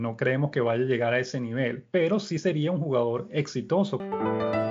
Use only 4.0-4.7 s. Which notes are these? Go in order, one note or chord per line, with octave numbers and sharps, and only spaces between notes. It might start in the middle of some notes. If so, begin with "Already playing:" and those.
Already playing: G3 D5
A4
A2
B4
D5
A2 E5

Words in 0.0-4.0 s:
No creemos que vaya a llegar a ese nivel, pero sí sería un jugador exitoso,